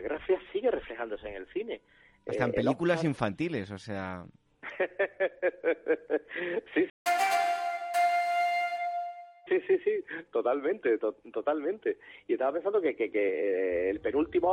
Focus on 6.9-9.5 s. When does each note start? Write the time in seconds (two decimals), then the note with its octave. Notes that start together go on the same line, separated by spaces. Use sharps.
7.06 F5
7.18 G5
7.31 F5
7.94 F5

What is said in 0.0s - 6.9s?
gracia sigue reflejándose en el cine. Hasta en Eh, el películas Oscar- infantiles, o sea... sí,